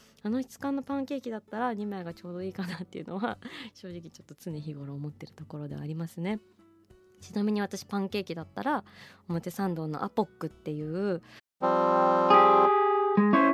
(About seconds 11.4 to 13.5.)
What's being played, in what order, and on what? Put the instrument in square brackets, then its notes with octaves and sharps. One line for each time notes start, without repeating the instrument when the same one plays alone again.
[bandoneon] F3 G3 C4
[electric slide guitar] G4 G#4
G#3
[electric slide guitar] C#4 E4 C#5 [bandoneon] C5